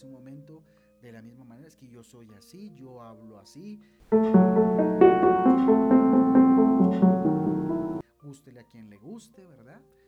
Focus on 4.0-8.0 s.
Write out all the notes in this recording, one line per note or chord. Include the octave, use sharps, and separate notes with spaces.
A3
F#3
A3
D#4
F#4
F#4
C4
A3
C4
C4
C4
A3
F#3
F#3
D#3
D#3
E4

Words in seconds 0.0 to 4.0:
un momento, de la misma manera, es que yo soy así, yo hablo así,